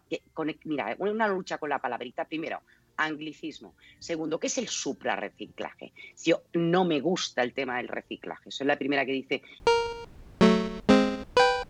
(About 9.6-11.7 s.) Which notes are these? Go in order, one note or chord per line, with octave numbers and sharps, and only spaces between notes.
A#4
F#3 A3
G#3 C4
B4 G5